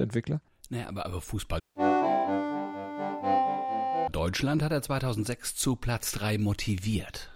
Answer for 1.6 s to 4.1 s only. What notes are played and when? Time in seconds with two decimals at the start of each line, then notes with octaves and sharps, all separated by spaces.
1.78 G2 D4 F#4
2.01 D3 G3 C4 E4
2.25 G2 D4
2.50 D3 G3
2.73 G2
2.98 D3 G3
3.21 G2 C4
3.46 D3 G3
3.68 A2
3.92 E3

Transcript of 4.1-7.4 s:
Deutschland hat er 2006 zu Platz drei motiviert.